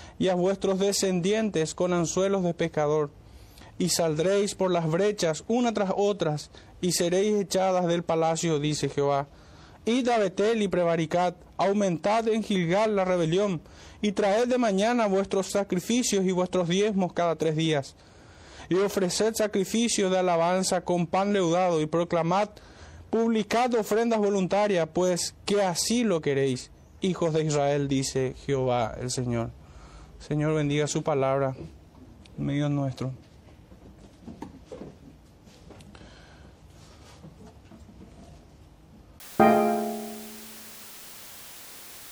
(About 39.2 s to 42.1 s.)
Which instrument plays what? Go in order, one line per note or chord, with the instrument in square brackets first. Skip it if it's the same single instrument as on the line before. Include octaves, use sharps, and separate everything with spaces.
[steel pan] A3 F4 G#4 D#5 F5 G5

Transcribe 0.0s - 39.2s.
y a vuestros descendientes con anzuelos de pescador y saldréis por las brechas una tras otras, y seréis echadas del palacio, dice Jehová. Id a Betel y prevaricad, aumentad en Gilgal la rebelión, y traed de mañana vuestros sacrificios y vuestros diezmos cada tres días. Y ofreced sacrificio de alabanza con pan leudado, y proclamad, publicad ofrendas voluntarias, pues que así lo queréis, hijos de Israel, dice Jehová el Señor. Señor, bendiga su palabra en medio nuestro.